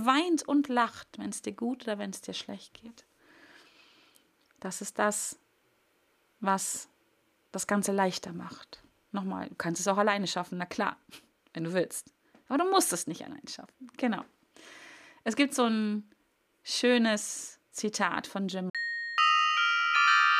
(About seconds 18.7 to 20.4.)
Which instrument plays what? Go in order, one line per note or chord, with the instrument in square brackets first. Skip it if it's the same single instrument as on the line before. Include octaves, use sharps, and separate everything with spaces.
[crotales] A#6
D#6 E6 A#6 B6 D#7 F7
F6 D7
D6 F6 A6 D7 D#7
E6 G6 A6 A#6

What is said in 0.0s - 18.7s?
weint und lacht, wenn es dir gut oder wenn es dir schlecht geht. Das ist das, was das Ganze leichter macht. Nochmal, du kannst es auch alleine schaffen, na klar, wenn du willst. Aber du musst es nicht allein schaffen. Genau. Es gibt so ein schönes Zitat von Jim